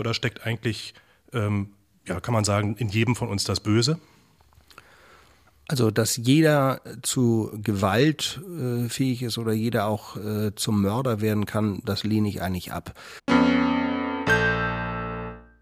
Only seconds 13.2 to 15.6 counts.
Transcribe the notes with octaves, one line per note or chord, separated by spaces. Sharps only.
F2 B3 C#4
A#1 A4 G6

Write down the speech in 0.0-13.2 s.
Oder steckt eigentlich, ähm, ja, kann man sagen, in jedem von uns das Böse? Also, dass jeder zu Gewalt äh, fähig ist oder jeder auch äh, zum Mörder werden kann, das lehne ich eigentlich ab.